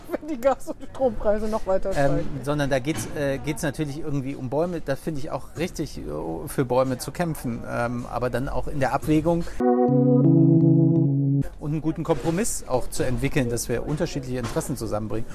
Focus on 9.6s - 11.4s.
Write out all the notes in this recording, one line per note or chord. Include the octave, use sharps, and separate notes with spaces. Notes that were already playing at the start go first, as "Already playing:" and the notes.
Already playing: B3 F#4
C#3
E3
C#3
C#3